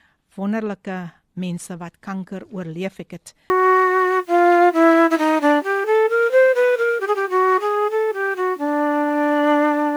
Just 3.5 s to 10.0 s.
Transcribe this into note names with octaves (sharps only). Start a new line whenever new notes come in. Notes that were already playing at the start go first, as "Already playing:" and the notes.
Already playing: F#4
F4
E4
E4
D#4
D4
G4
A4
A#4
C5
B4
A#4
G4
G#4
G4
F#4
G#4
A4
G4
F#4
D4